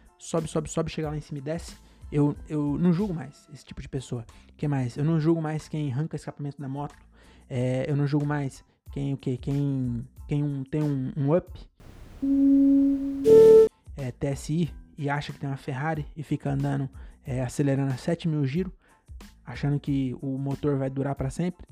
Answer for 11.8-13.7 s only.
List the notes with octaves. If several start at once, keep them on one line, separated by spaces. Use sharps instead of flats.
C#4
D#1 A4